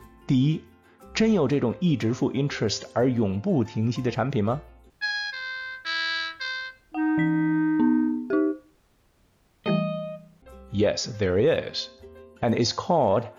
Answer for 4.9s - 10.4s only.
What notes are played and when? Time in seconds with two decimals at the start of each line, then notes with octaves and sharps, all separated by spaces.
5.02 G#5
5.33 C5
5.85 E4
6.40 C5
6.94 D#4 F#5
7.18 E3 B6
7.80 B3
8.30 D#4 G4
9.66 E3 G3 A3 D#5